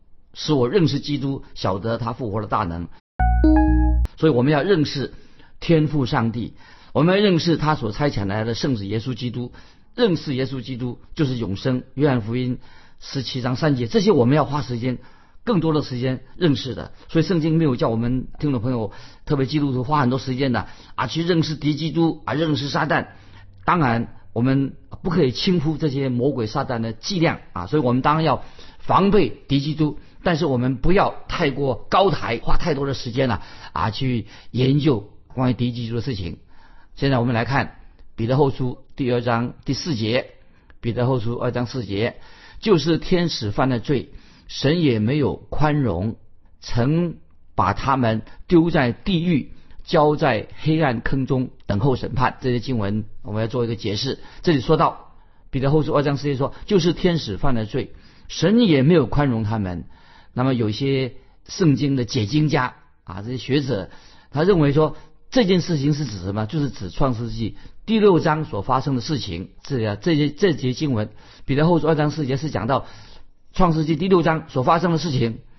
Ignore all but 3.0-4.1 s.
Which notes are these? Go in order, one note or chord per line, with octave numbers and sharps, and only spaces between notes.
A#1 F#5
D#4
G#5
A#1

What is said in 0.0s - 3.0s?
使我认识基督，晓得他复活的大能。